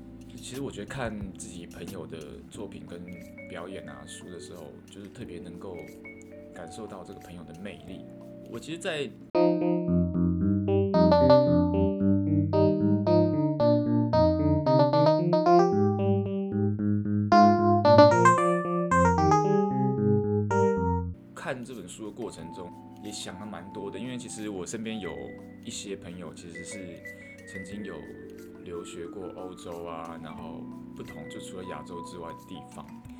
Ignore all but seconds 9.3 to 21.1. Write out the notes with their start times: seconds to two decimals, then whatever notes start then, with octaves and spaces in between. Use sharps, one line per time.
9.35 F3 D#4
9.61 F3
9.88 F2
10.14 F2
10.41 G2
10.68 G3
10.94 F2 D#4
11.11 D4
11.21 C3
11.30 D4
11.47 F2
11.74 G3
12.00 G2
12.27 D#3
12.53 G3 D#4
12.80 G#2
13.07 F3 D#4
13.33 D3
13.60 A#2 D4
13.86 A#2
14.13 F2 D#4
14.39 D3
14.66 C3 D#4
14.79 D4
14.93 D#3 D4
15.06 D#4
15.19 F3
15.33 D#4
15.46 F3 F4
15.59 G4
15.72 G#2
15.99 G3
16.26 G3
16.52 G#2
16.79 G#2
17.05 G#2
17.32 G#2 F4
17.59 G#2
17.85 A#2 D4
17.98 D4
18.11 F3 A#4
18.25 C5
18.38 F3 D5
18.65 F3
18.91 F2 C5
19.05 A#4
19.18 D#3 G4
19.31 G#4
19.45 G3
19.71 C3
19.98 G#2
20.24 G#2
20.51 G3 A#4
20.77 F2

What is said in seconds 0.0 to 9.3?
其实我觉得看自己朋友的作品跟表演啊书的时候，就是特别能够。感受到这个朋友的魅力。我其实，在